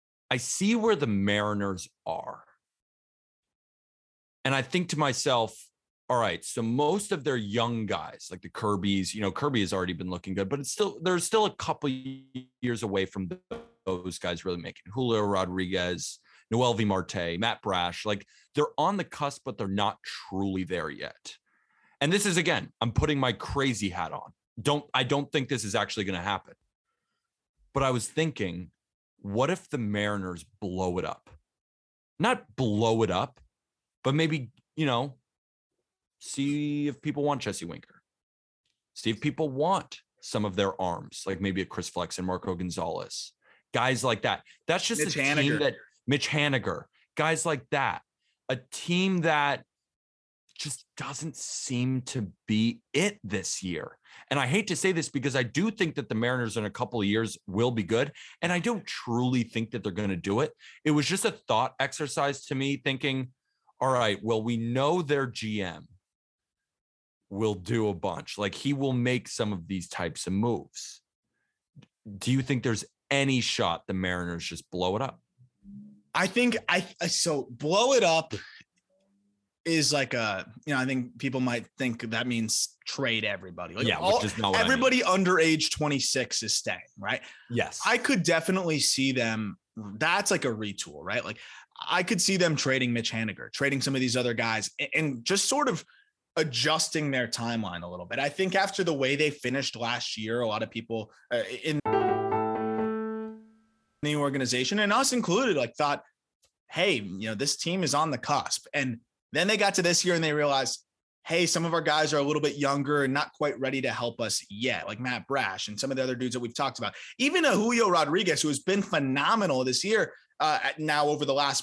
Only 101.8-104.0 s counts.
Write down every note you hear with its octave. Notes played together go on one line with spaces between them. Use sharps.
A2 A4
G4
F#4
A2 G4
A2 A4
A3
A3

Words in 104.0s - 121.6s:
the organization and us included, like thought, "Hey, you know, this team is on the cusp." And then they got to this year and they realized, "Hey, some of our guys are a little bit younger and not quite ready to help us yet." Like Matt Brash and some of the other dudes that we've talked about. Even a Julio Rodriguez, who has been phenomenal this year, uh, now over the last